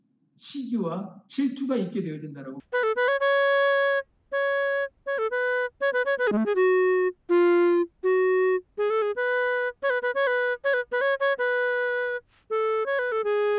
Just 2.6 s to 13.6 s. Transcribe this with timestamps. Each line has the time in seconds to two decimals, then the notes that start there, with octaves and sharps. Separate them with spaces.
2.73 B4
2.83 A4
2.96 B4
3.08 C#5
3.20 C#5
4.32 C#5
5.06 C#5
5.18 A4
5.31 B4
5.81 C#5
5.93 B4
6.06 C#5
6.19 B4
6.27 G#4
6.32 G#3
6.37 A3
6.46 G#4
6.56 F#4
7.29 F4
8.03 F#4
8.78 G#4
8.90 A4
9.02 G#4
9.16 B4
9.83 C#5
9.90 B4
10.02 B4
10.15 C#5
10.27 B4
10.64 C#5
10.74 B4
10.92 B4
11.01 C#5
11.20 C#5
11.39 B4
12.50 A4
12.86 C#5
12.99 B4
13.12 A4
13.24 G#4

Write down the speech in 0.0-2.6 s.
시기와 질투가 있게 되어진다라고